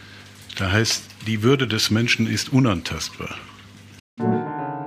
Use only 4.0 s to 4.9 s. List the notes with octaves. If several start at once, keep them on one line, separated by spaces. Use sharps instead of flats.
A#2 D3 F#3 A3
D#3
D3
C#3